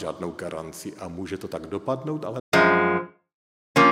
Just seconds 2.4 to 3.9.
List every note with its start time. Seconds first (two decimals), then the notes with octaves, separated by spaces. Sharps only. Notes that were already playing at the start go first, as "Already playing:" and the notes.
2.53 F#2 F3 G#3
3.76 F3 A#3 C#4